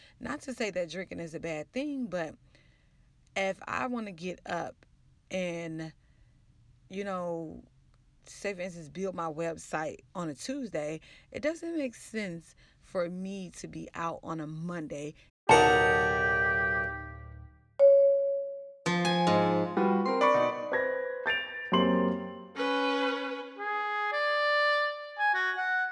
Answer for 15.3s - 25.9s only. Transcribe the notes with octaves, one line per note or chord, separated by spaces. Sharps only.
D1 B1 D#4 G4 A#4 D5 F#5 A5
C#5
F3
G#5
G#2
G3 F4 F#4 B4
C4 A#4 C6
D4 D5 B5 C#6
B2 D#4
B4 C5 G#6 A#6
G6 A6 D7 F7
F#2 A#3 C4 G4 C6 F#7
C#4 B4
G#4
D5
G#5
F#4
F#5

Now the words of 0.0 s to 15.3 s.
not to say that drinking is a bad thing, but if I want to get up and, you know, say for instance, build my website on a Tuesday, it doesn't make sense for me to be out on a Monday